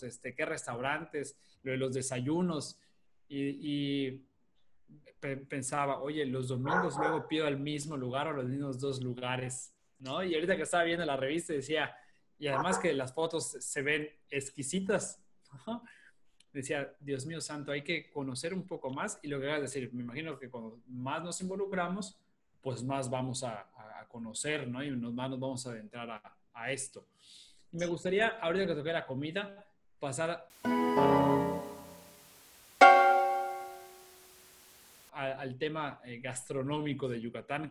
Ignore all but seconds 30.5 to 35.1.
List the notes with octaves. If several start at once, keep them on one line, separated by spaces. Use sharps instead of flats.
B3 E4 G#4 F#5 B5
F2 C#3 G#3 D4 A#4
F#4 C#5 F5 G5